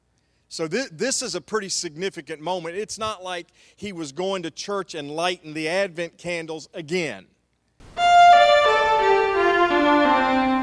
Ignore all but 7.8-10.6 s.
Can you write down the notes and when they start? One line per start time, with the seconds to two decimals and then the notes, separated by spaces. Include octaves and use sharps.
7.99 F5
8.33 D5
8.68 A4
9.02 G4
9.36 F4
9.71 D4
10.05 C4